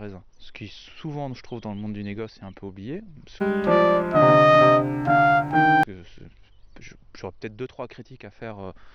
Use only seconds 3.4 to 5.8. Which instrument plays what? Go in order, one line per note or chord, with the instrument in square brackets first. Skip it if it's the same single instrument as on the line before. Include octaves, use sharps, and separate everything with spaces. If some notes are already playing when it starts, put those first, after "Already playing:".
Already playing: [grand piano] G3 G#3
[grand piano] F3 [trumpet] D5
[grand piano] D3 [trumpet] D#5
[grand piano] C3
D3
D3
C3
[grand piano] D3 [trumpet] F5
[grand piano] D#3 [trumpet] G5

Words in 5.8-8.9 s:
que j'aurais peut-être deux trois critiques à faire euh,